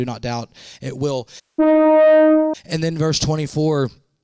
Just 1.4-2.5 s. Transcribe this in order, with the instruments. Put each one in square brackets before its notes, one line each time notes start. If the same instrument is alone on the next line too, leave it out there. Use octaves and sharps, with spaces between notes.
[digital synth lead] D#4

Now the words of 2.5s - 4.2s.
And then verse twenty four